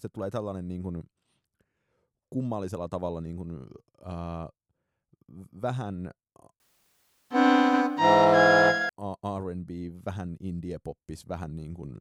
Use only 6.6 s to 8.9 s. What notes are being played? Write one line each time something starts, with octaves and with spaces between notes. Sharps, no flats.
B3 C4 D4
G#2 E3 A#5
F5 G#6